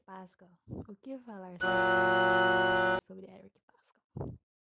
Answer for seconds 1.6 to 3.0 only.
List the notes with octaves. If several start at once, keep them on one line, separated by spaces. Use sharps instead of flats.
A#2 F#3 F#6